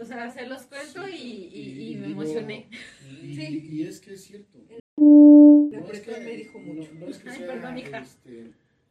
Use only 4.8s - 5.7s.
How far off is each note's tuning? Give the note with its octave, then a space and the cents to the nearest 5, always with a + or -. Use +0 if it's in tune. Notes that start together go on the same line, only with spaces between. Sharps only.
D4 +5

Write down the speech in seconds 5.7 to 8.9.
la no es que- me dijo no- mucho. No, es que Ay, sea, perdón, hija. este,